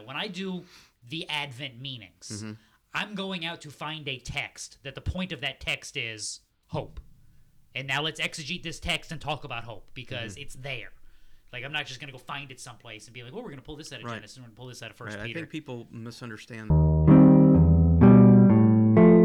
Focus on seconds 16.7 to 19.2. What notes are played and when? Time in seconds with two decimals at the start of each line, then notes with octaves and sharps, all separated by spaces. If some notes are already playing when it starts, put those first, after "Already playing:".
Already playing: D#2
17.08 D#3 G3 C4
17.54 E2
18.01 B2 G3
18.50 A2
18.97 F3 A3